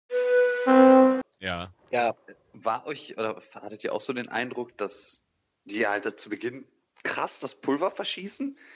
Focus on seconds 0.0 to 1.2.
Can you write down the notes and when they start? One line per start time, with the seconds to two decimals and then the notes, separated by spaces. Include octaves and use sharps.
0.11 B4
0.67 C4